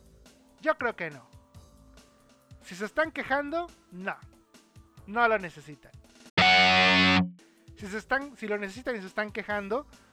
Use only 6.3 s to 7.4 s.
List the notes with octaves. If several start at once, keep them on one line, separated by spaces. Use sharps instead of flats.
F#2 F#5